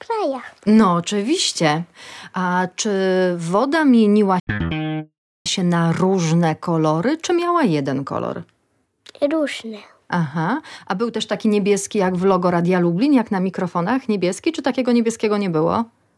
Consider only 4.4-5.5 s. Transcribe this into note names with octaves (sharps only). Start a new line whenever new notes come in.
G#2
E2
D#3